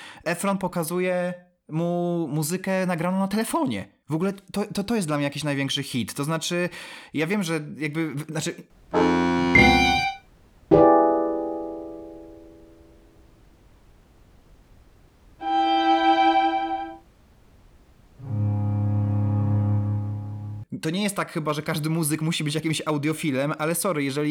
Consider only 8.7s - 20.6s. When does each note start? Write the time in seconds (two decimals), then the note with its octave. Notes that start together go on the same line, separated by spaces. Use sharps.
8.94 F2 D#4 G#4 A4
9.55 C#2 B2 F#5 G5 C7
10.71 E4 G4 G#4 B4 D5
15.44 E4 G5
18.21 G#2 C#3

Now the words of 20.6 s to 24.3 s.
to nie jest tak chyba, że każdy muzyk musi być jakimś audiofilem, ale sorry, jeżeli